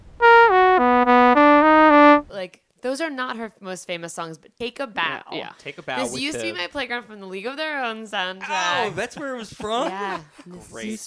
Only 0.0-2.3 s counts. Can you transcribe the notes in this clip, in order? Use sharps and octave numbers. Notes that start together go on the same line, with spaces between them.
A#4
F#4
B3
B3
D4
D#4
D4